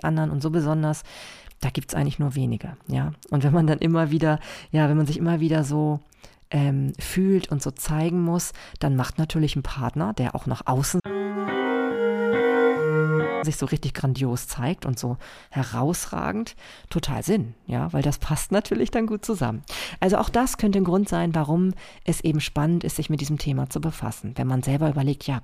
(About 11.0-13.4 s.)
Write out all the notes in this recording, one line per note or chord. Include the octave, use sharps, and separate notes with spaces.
G#3 G4
G4
C4 D#4 F#4 B4
A#4
G#3
C4 D#4 F#4 B4
D#3
F#3 A#3 C#4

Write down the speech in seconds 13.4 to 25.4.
sich so richtig grandios zeigt und so herausragend, total Sinn, ja, weil das passt natürlich dann gut zusammen. Also auch das könnte ein Grund sein, warum es eben spannend ist, sich mit diesem Thema zu befassen, wenn man selber überlegt, ja,